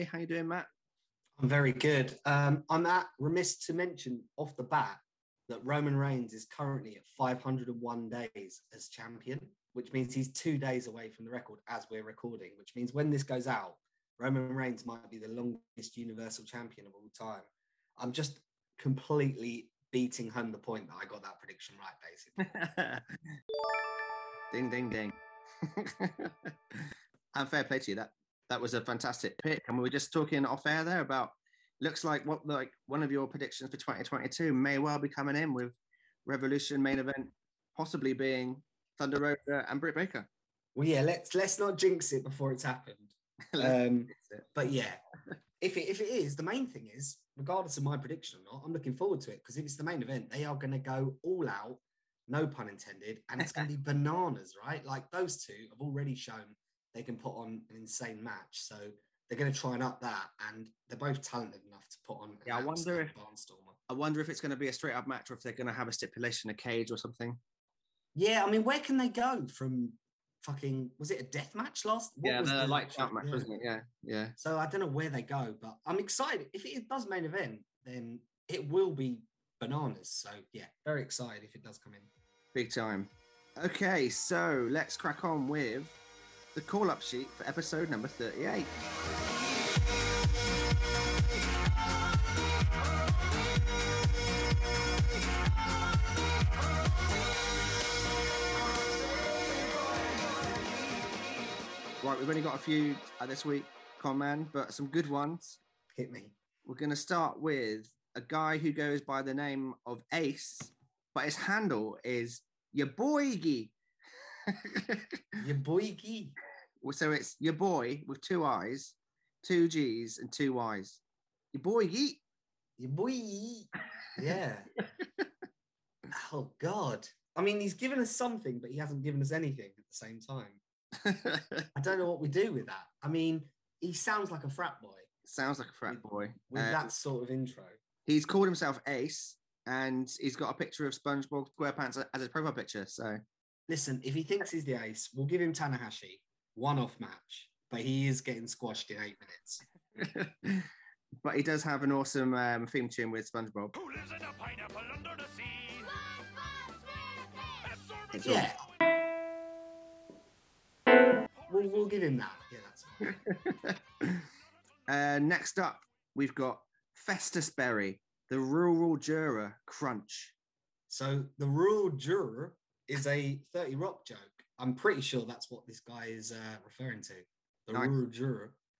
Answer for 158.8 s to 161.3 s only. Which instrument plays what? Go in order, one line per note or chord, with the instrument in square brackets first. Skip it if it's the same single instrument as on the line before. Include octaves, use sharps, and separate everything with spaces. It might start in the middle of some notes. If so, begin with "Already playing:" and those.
[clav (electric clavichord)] E4
B3 C4 E4 A4 F#5